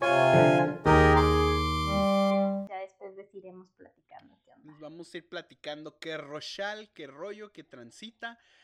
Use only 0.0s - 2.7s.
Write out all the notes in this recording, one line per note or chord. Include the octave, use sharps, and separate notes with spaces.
C3 F4 C#5 G#5
D3 F3
D#2 G4 G#4 A#4 D#5
C6 D6
G3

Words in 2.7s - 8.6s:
Ya después les iremos platicando qué Nos vamos a ir platicando qué rochal, qué rollo, qué transita.